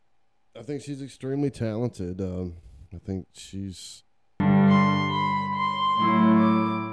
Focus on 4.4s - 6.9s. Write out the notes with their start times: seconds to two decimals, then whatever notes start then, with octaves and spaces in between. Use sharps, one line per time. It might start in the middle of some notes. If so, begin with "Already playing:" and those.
Already playing: G2 D3 G3 D4
4.68 C6
5.11 B5
5.54 C6
5.96 A2 F#3 A3 E4
6.39 D6